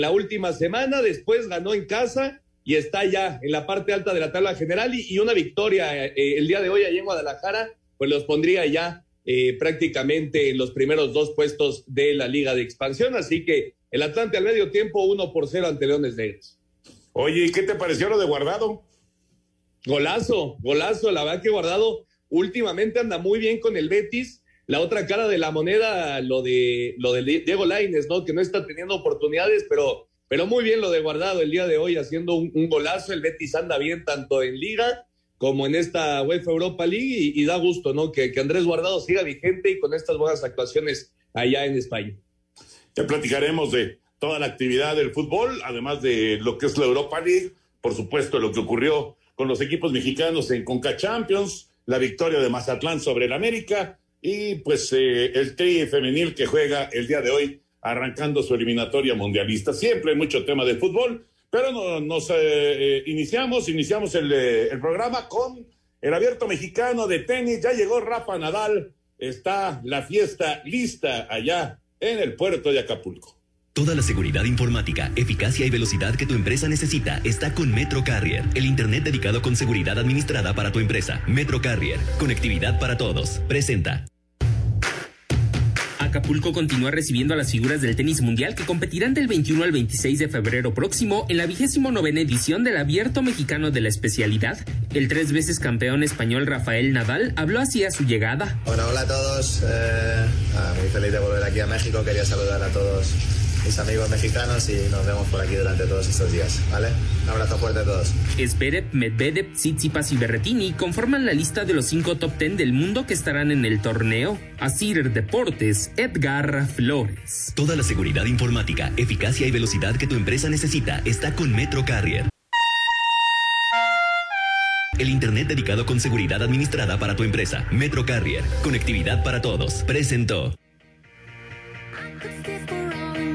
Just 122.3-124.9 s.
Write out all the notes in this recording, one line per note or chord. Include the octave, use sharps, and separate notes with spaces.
A#5
A#5
F5
G5